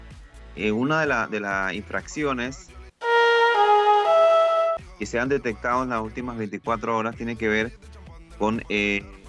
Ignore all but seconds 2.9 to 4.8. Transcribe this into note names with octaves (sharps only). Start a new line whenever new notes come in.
A#4
G#4
E5